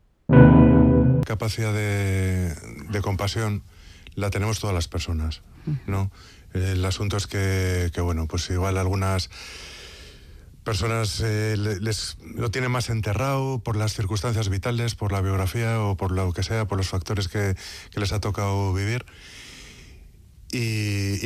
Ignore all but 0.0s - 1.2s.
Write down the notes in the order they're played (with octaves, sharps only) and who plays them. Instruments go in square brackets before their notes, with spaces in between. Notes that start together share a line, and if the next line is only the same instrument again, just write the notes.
[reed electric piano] D#2 C3 B4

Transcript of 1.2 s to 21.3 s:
capacidad de, de compasión, la tenemos todas las personas, ¿no? El asunto es que, que bueno, pues igual algunas personas eh, les, lo tienen más enterrado por las circunstancias vitales, por la biografía o por lo que sea, por los factores que, que les ha tocado vivir. Y